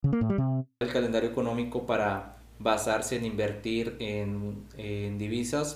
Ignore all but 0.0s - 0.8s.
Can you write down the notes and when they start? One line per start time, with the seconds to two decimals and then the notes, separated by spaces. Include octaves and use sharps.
0.04 C#3
0.13 A#3
0.21 A2
0.30 G3
0.38 C3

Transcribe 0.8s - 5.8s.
el calendario económico para basarse en invertir en, divisas